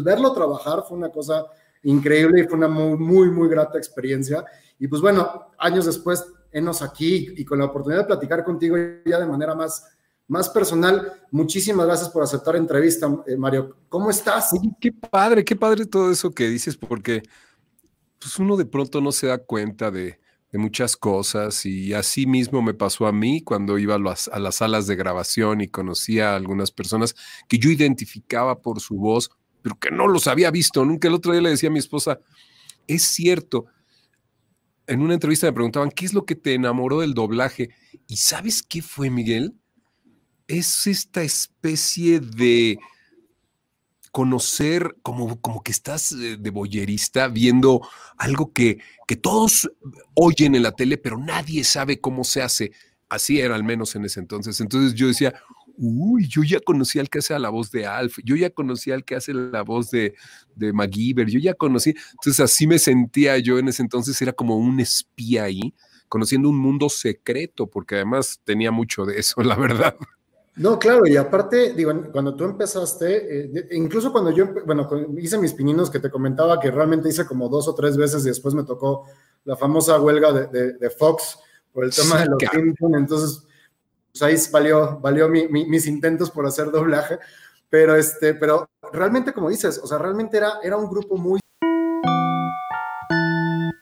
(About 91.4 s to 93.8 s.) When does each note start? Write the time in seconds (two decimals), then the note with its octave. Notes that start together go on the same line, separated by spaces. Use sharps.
91.62 E4
92.04 E3 C4 F#5 D6
92.71 A5 A#5 F6
93.10 E3 E4 A5 F#6 A6